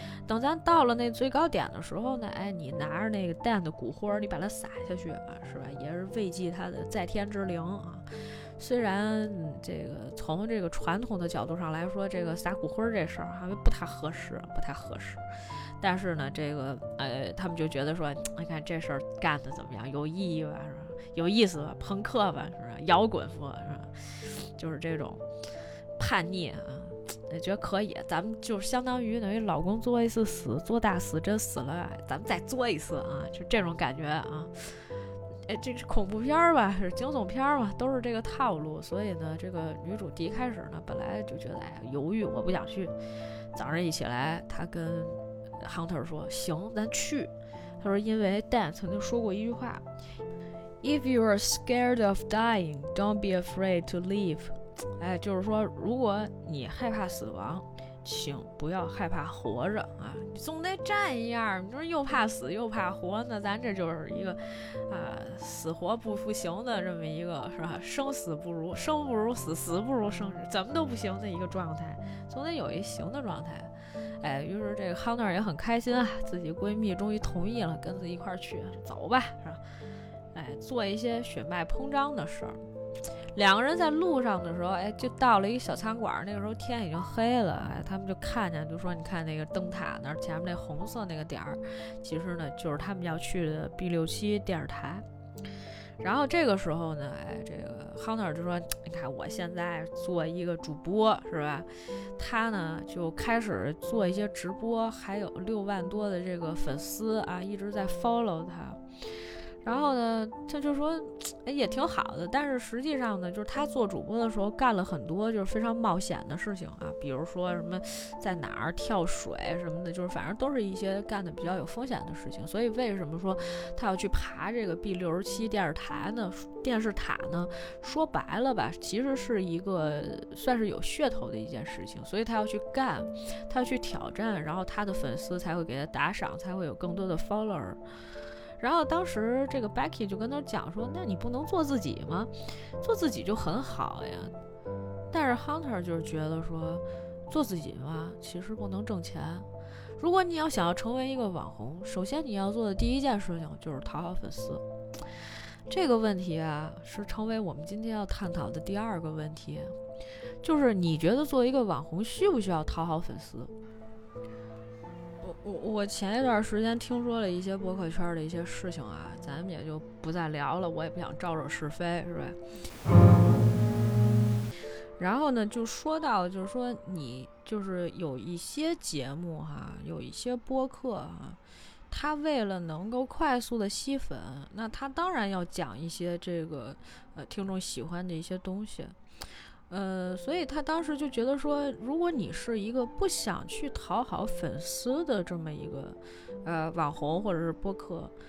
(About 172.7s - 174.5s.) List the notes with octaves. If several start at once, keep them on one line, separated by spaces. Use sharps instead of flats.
A1 G2 C#3 F3 G3
A#2 G#3